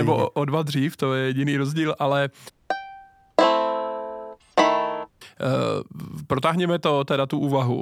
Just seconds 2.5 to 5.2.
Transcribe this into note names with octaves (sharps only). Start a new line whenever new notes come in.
G5
A3 C4 E4
D#3 A3 E4 B5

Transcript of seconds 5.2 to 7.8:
uh, protáhněme to, teda tu úvahu.